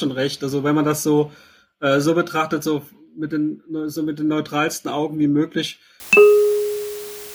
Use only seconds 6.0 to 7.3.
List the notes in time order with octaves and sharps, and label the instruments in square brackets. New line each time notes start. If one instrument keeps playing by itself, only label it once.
[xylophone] G#4 E7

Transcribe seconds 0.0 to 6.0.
schon recht. Also wenn man das so, äh, so betrachtet, so mit den, so mit den neutralsten Augen wie möglich,